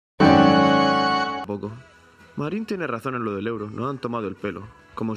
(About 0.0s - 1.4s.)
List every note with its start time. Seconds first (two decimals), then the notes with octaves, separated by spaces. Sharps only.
0.20 G#1 F#2 C#4 A4 D5 F#5 G5 C#6